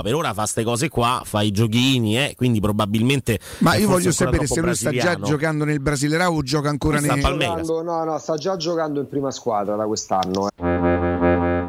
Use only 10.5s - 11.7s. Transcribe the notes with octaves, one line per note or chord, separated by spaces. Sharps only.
F2
F2
F2
F2
F2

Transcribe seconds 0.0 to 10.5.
Per ora fa ste cose qua, fa i giochini, eh, quindi probabilmente. ma io voglio sapere se lui sta già giocando nel Brasile Round o gioca ancora Sta nel Palmeiras. no, no, sta già giocando in prima squadra da quest'anno.